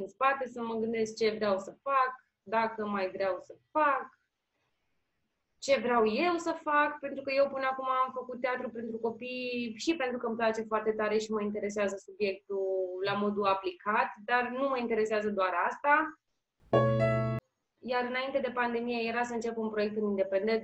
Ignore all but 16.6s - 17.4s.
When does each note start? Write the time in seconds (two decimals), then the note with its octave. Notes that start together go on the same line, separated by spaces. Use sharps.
16.73 B2 A3 E4 A4 C#5
17.00 E5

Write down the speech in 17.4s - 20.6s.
Iar înainte de pandemie era să încep un proiect în independent,